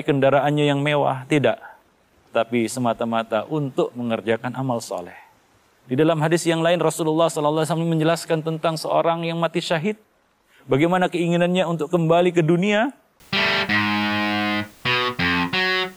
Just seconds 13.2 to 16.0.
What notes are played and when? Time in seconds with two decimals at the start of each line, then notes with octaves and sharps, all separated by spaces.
13.33 G3 A3
13.69 G#2
14.86 B2
15.19 F2
15.53 F#3